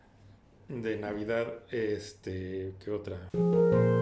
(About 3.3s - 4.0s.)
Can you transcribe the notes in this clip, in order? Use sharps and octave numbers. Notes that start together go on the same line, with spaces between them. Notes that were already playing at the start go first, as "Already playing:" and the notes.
F3 G#4
A#4
A#2 C5